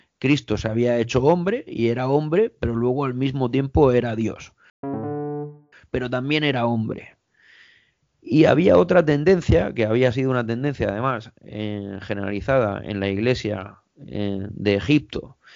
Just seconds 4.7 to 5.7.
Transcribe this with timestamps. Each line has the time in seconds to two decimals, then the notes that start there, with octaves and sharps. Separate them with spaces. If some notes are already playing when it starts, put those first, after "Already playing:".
4.83 C#3
4.93 A2
5.03 D3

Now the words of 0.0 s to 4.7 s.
Cristo se había hecho hombre y era hombre, pero luego al mismo tiempo era Dios,